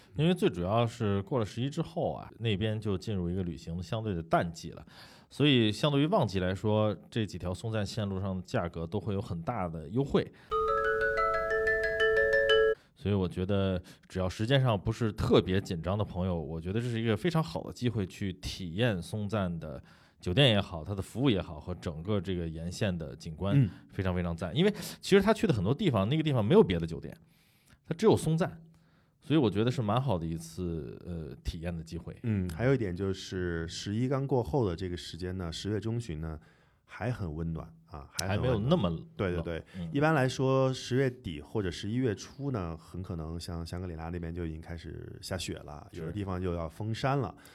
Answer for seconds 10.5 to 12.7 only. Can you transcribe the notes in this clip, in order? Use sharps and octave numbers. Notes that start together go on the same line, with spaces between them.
A4 D#6
C#5 E6
G#6
A4 F#6
C#5 F#6
E5 E6
E5 G#6
A4 A6
E5 A6
E5 G#6
A4 A6
C#5 A6
C#5 A6
A4 G#6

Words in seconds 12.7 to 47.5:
所以我觉得，只要时间上不是特别紧张的朋友，我觉得这是一个非常好的机会去体验松赞的酒店也好，它的服务也好，和整个这个沿线的景观，嗯非常非常赞。因为其实他去的很多地方，那个地方没有别的酒店，它只有松赞，所以我觉得是蛮好的一次呃体验的机会。嗯，还有一点就是十一刚过后的这个时间呢，十月中旬呢还很温暖啊，还还没有那么冷对对对。嗯一般来说，十月底或者十一月初呢，很可能像香格里拉那边就已经开始下雪了，有的地方就要封山了。